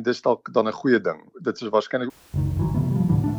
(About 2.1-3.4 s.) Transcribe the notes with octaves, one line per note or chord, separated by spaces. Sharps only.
F#1 C#2 D#3
G1 E3 F#3
C3 D#3 A3 B3
F3 G3
D2 A2 D3 E3
A3 D4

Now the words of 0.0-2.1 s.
dis dalk dan 'n goeie ding. Dit is waarskynlik